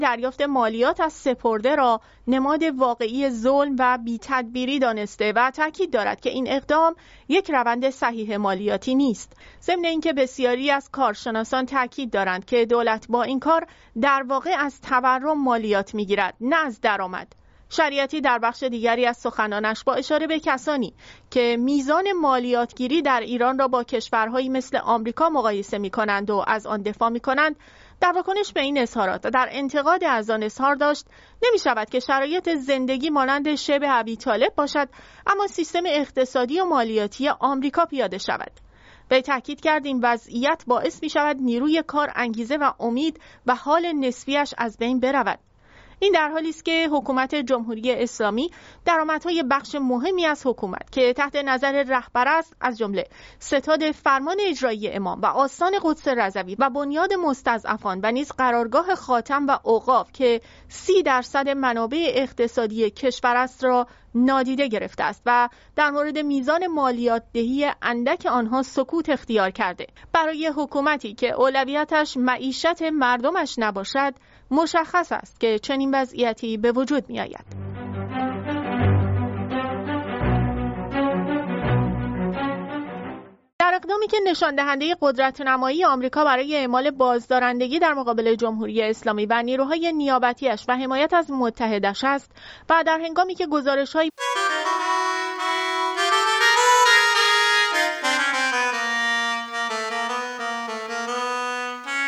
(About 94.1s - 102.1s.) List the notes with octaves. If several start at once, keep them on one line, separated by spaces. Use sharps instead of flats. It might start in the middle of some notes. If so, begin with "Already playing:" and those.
B4 C#5
F4 G4
D#4 F4
E4 F#4
E4 F#4
E4 F#4
F4 G4
G4 A4
G4 A4
G#4 A#4
A4 B4
G#4 A#4
G#4 A#4
D#4 F4
C4 D4
C#4
C4
B3
A#3
A#3
A3
A#3
B3
A#3
A3
A#3
B3
C#4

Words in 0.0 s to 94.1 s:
دریافت مالیات از سپرده را نماد واقعی ظلم و بیتدبیری دانسته و تاکید دارد که این اقدام یک روند صحیح مالیاتی نیست. ضمن اینکه بسیاری از کارشناسان تاکید دارند که دولت با این کار در واقع از تورم مالیات می‌گیرد نه از درآمد. شریعتی در بخش دیگری از سخنانش با اشاره به کسانی که میزان مالیاتگیری در ایران را با کشورهایی مثل آمریکا مقایسه می کنند و از آن دفاع می کنند در واکنش به این اظهارات در انتقاد از آن اظهار داشت نمی شود که شرایط زندگی مانند شبه ابی طالب باشد اما سیستم اقتصادی و مالیاتی آمریکا پیاده شود. به تاکید کرد این وضعیت باعث می شود نیروی کار انگیزه و امید و حال نسبیش از بین برود. این در حالی است که حکومت جمهوری اسلامی درآمدهای بخش مهمی از حکومت که تحت نظر رهبر است از جمله ستاد فرمان اجرایی امام و آستان قدس رضوی و بنیاد مستضعفان و نیز قرارگاه خاتم و اوقاف که سی درصد منابع اقتصادی کشور است را نادیده گرفته است و در مورد میزان مالیات دهی اندک آنها سکوت اختیار کرده برای حکومتی که اولویتش معیشت مردمش نباشد مشخص است که چنین وضعیتی به وجود می آید. اقدامی که نشان دهنده قدرت نمایی آمریکا برای اعمال بازدارندگی در مقابل جمهوری اسلامی و نیروهای نیابتیش و حمایت از متحدش است و در هنگامی که گزارشهایی